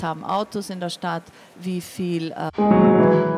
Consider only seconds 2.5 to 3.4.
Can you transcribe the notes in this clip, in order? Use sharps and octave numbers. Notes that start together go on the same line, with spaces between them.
G#3
F#3
F#3
E3